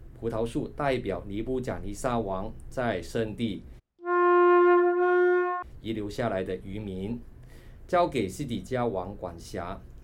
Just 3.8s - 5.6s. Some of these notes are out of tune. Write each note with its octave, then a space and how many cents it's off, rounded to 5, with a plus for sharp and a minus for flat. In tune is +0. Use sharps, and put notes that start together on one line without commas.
F4 +20
F4 +45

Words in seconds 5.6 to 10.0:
遗留下来的余民，交给西底家王管辖。